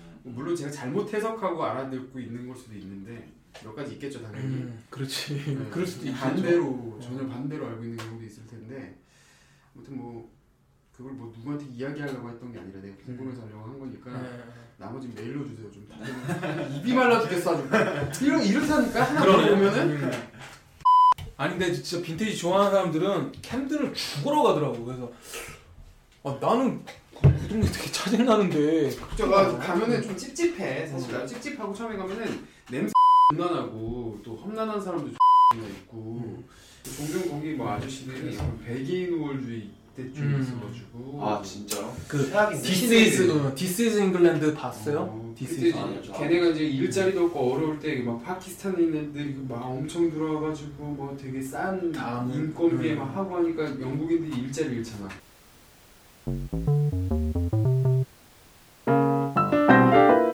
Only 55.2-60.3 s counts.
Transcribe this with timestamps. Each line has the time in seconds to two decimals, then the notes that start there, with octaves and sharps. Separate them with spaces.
56.27 F#1
56.53 A1
56.67 D3
56.92 F#2
57.11 D#2
57.35 F2
57.53 A2
57.65 C3
57.85 C3
58.87 C#3 A#3
59.35 G1 E6
59.52 D4
59.68 C2 B2 C4 C5 G6 A#6
59.92 D4 G4 A4 F5
60.09 A#3 E4 F4 B4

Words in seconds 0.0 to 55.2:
물론 제가 잘못 해석하고 알아듣고 있는 걸 수도 있는데 몇 가지 있겠죠 당연히 음, 그렇지 네. 그럴 수도 있겠죠 반대로 어. 전혀 반대로 알고 있는 경우도 있을 텐데 아무튼 뭐 그걸 뭐 누구한테 이야기하려고 했던 게 아니라 내가 궁금해서 하려고 한 거니까 네. 나머지 메일로 주세요. 좀 입이 말라 죽겠어 아주. 이런 이렇다니까? 하나 그러네. 보면은? 아니 근데 진짜 빈티지 좋아하는 사람들은 캠들을 죽으러 가더라고. 그래서 아, 나는 그 동네 되게 짜증 나는데. 저가 가면은 좀 찝찝해. 사실 나 찝찝하고 처음에 가면은 냄새 존나 나고 또 험난한 사람도 존나 있고. 종종 거기 뭐 아저씨들이 백인 우월주의 때쯤 음. 있어가지고 아 진짜요? 그. This is 어, This is England 봤어요? 어, This 그때 아, 저- 걔네가 이제 일자리도 없고 어려울 때 막 파키스탄에 있는 애들이 그막 엄청 들어와가지고 뭐 되게 싼다 인건비에 음. 막 하고 하니까 영국인들이 일자리 잃잖아.